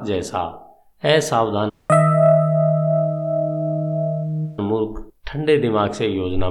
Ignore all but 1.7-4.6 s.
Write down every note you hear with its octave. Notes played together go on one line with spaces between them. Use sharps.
D#3 D#5 E5